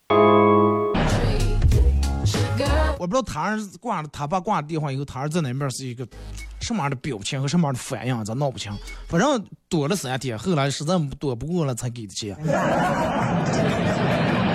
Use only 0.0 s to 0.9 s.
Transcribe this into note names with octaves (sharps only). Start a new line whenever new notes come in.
G#2 G#3 E4 F4 G#4 C#6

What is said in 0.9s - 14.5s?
我不知道他儿子挂了他爸挂了电话以后，他儿子那边是一个什么样的表情和什么样的反应，咱闹不清。反正躲了三天，后来实在躲不过了才给的钱。